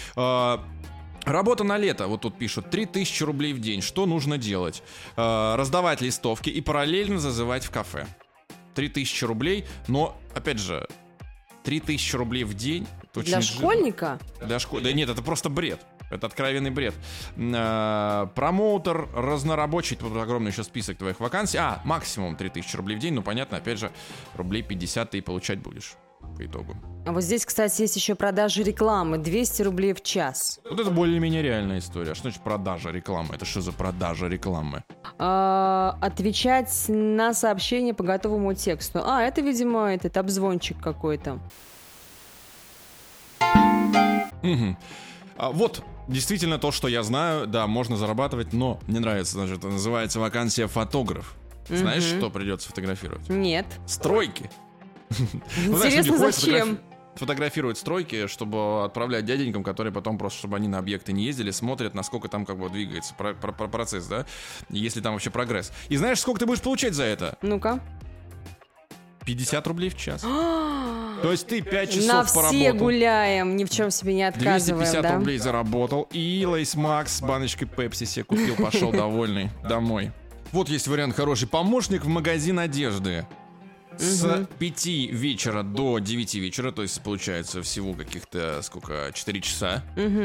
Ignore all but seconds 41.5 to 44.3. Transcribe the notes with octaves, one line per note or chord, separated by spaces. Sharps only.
F4 A4 F5
G#3 A#3 D4
G#4 F5 G5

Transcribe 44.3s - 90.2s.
Мгм. А вот действительно то, что я знаю, да, можно зарабатывать, но мне нравится, значит, называется вакансия фотограф. Знаешь, Мгм. что придется фотографировать? Нет. Стройки. Ну, Интересно, зачем? фотографи- Фотографируют стройки, чтобы отправлять дяденькам, которые потом просто, чтобы они на объекты не ездили, смотрят, насколько там как бы двигается про- про- про- процесс, да, если там вообще прогресс. И знаешь, сколько ты будешь получать за это? Ну-ка. 50 рублей в час. То есть ты 5 часов На все поработал. гуляем, ни в чем себе не отказываем, 250 да? рублей заработал. И Lay's Max с баночкой Пепси себе купил, пошел довольный домой. Вот есть вариант хороший. Помощник в магазин одежды. С 5 вечера до 9 вечера, то есть получается всего каких-то, сколько, 4 часа.